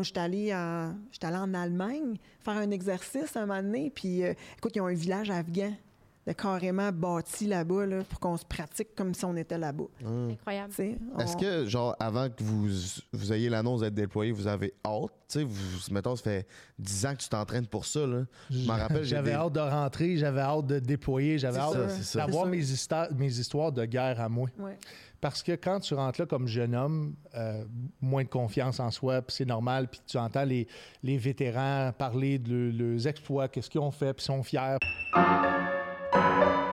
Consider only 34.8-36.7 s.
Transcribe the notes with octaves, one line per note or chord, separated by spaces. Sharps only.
E7
F#2 F3 F4 D6 D#6
C#5 A6
A1 F#2 B4 C#5 B5
D5 B5